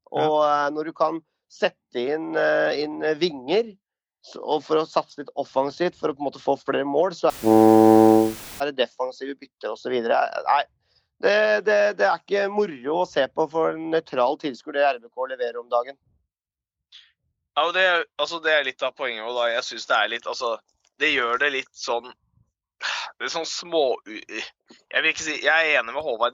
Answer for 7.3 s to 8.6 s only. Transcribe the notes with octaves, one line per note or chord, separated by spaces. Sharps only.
A2